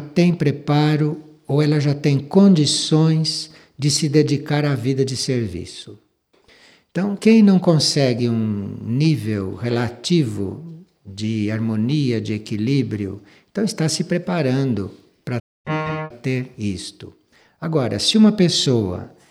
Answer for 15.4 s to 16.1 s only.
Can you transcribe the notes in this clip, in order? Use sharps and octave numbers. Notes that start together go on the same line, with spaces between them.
D#3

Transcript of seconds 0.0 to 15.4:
tem preparo ou ela já tem condições de se dedicar à vida de serviço. Então, quem não consegue um nível relativo de harmonia, de equilíbrio, então está se preparando para